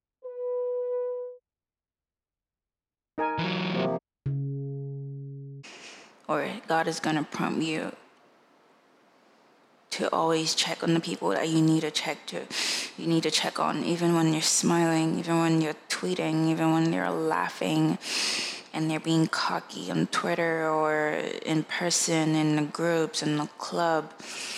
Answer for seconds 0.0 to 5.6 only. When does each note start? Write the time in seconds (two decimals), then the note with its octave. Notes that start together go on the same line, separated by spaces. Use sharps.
0.25 B4
3.18 D#4 A#4 G#5
3.38 E3 F#3
3.72 C3 F3 A#3
4.26 C#3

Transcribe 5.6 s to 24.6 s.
or God is going to prompt you to always check on the people that you need to check to. You need to check on even when you're smiling even when you're tweeting even when you're laughing and they're being cocky on twitter or in person in the groups in the club